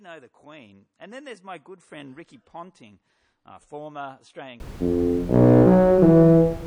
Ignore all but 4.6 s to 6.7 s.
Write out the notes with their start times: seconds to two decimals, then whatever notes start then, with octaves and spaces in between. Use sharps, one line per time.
4.81 F2
5.29 B1
5.66 F#3
6.01 E3